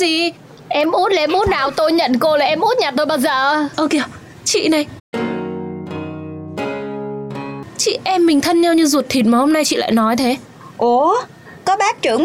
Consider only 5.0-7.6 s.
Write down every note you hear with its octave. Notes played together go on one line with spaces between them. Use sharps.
F#2 D#3 F#3 A#3
F#2 D#3
C#2 C#3 G#3 C#4
C#2 C#3